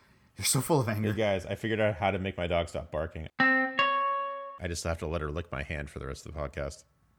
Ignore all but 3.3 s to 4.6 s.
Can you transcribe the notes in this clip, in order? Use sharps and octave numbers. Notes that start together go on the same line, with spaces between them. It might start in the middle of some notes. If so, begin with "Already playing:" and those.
C4
C#5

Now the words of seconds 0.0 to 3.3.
You're so full of Hey anger. guys, I figured out how to make my dog stop barking.